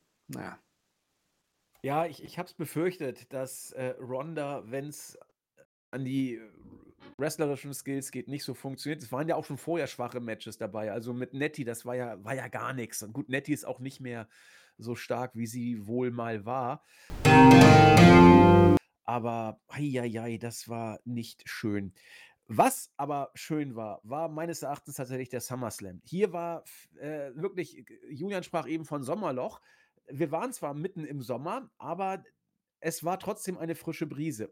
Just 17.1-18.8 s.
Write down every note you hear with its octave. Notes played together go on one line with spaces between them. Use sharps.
C3 D#3
F3
A2 D#3
F2 F3
G2